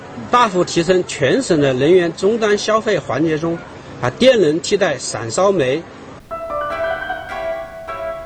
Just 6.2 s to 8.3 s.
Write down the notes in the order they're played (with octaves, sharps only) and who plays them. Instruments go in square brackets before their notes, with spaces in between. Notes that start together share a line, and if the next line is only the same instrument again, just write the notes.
[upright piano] E5 E6
D5 D6
F#6
[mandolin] A#3 E4 G4 C#5 [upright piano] E5 E6
[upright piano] G6
F#5 F#6
G6
F#5 F#6
[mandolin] A#3 E4 G4 C#5
[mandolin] A#3 E4 G4 C#5 [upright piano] E5 E6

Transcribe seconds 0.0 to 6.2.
大幅提升全省的能源终端消费环节中，啊，电能替代散烧煤、